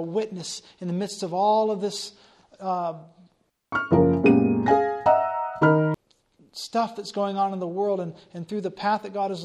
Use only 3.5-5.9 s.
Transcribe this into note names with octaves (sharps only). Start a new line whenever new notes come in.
C#6 F6
F#1 F3 C#4 A#4
F#2 A#2 G#3 B3 G4 D#7
G#4 F5 G#5 A#6
D#5 E5 F#5 A#5 E6
D#3 D#4 A#4 B5 F6